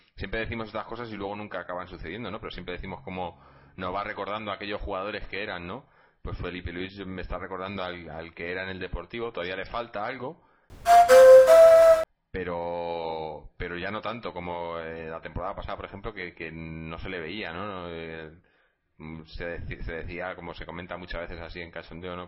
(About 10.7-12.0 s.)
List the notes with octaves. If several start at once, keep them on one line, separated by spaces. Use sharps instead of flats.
F5
C5
E5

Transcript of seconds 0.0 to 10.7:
siempre decimos estas cosas y luego nunca acaban sucediendo, ¿no? Pero siempre decimos como nos va recordando a aquellos jugadores que eran, ¿no? Pues Felipe Luis me está recordando al, al que era en el Deportivo, todavía le falta algo,